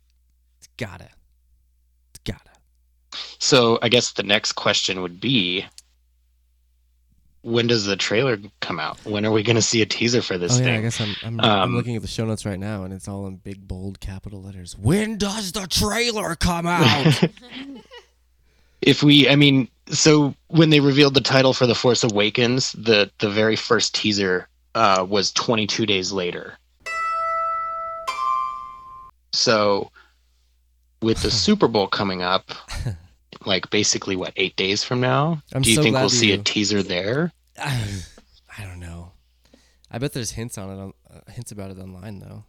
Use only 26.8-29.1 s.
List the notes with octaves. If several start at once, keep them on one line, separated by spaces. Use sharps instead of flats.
E5
C6 D6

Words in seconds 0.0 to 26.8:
It's gotta. It's gotta. So I guess the next question would be, when does the trailer come out? When are we going to see a teaser for this oh yeah, thing? I guess I'm. I'm, I'm Um, looking at the show notes right now, and it's all in big bold capital letters. When does the trailer come out? if we i mean so when they revealed the title for the force awakens the the very first teaser uh, was 22 days later